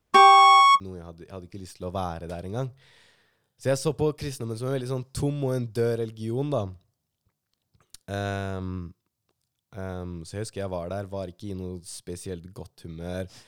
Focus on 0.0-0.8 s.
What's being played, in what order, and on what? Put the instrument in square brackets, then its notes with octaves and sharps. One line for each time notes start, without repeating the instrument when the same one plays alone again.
[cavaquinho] G4 [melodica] C#6